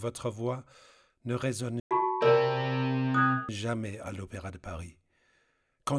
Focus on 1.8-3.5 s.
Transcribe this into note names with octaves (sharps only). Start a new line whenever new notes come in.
F#4 A5 B5 C#6
C3 C4 A#4 D5
D#6 F#6 G#6